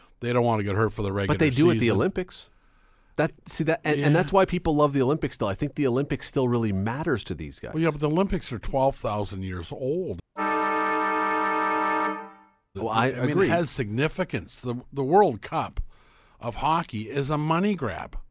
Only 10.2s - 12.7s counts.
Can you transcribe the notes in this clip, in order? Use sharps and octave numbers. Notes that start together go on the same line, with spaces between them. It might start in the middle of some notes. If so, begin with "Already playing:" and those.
G3 D#4 A4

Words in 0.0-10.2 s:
they don't want to get hurt for the regular But they do at the. Olympics. That see that, and, Yeah. and that's why people love the Olympics. Still, I think the Olympics still really matters to these guys. Well, yeah, but the Olympics are twelve thousand years old.